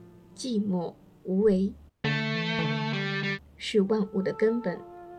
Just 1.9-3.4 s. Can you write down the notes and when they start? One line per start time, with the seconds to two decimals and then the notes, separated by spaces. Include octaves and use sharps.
2.04 D3 A3
2.35 E3
2.59 E3
2.65 D3
2.93 G3
3.23 G3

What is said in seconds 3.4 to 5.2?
是万物的根本，